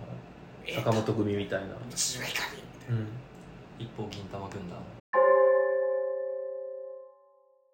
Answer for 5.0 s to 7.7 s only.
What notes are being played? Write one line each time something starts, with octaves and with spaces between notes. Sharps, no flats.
G4 C5 C#5 G#5 C6 A6